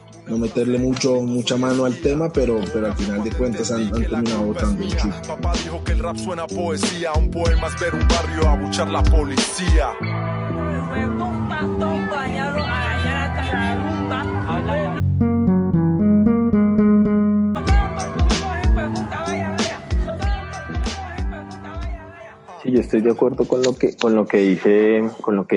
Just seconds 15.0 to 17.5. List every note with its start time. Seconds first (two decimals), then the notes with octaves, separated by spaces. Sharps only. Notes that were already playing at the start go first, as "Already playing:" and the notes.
Already playing: F#2 C#3
15.21 A#3
15.47 F#3
15.73 E3
15.99 G#3
16.26 A#3
16.53 G#3
16.78 G#3
17.05 G#3